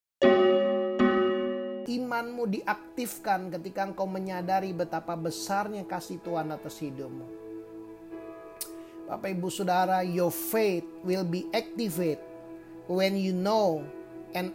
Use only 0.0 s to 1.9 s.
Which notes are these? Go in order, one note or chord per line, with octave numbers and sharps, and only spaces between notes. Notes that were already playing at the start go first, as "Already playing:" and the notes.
G#3 B3 F#4 C#5
G#3 B3 F#4 C#5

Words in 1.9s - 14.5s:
imanmu diaktifkan ketika engkau menyadari betapa besarnya kasih Tuhan atas hidupmu. Bapak Ibu Saudara, your faith will be activated when you know and